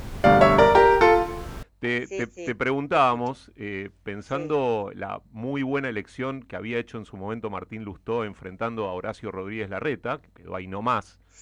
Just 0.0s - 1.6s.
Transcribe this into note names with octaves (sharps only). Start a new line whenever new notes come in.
E1 D2 D3 G3 D5 F5
C#5 E5
A#4 D5
G4 A#4
F4 A4